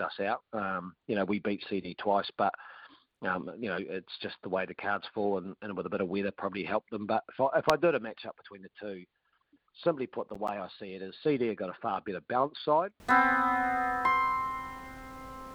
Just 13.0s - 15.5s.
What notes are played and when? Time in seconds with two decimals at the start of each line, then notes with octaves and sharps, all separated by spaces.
13.08 B3 C4
14.05 C6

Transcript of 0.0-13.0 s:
us out. Um, you know, we beat CD twice, but um, you know, it's just the way the cards fall, and, and with a bit of weather probably helped them. But if I, if I did a match up between the two, simply put, the way I see it is CD have got a far better balanced side.